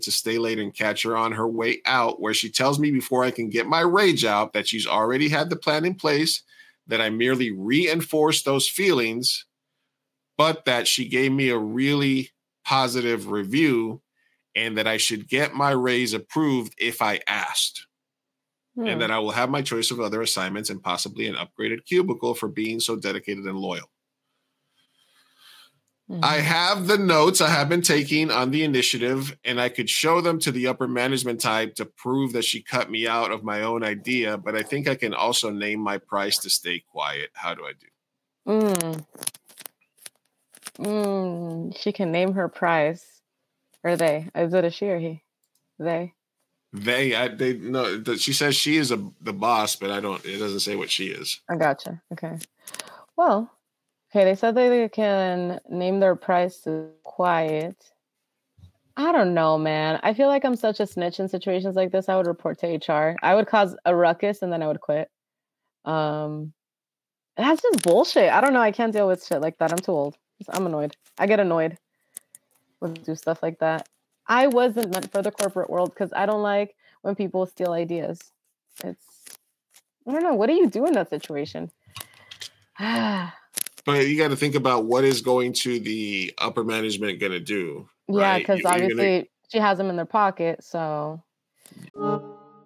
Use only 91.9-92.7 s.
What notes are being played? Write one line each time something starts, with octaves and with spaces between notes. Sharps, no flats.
D3 G#3 D4 G#4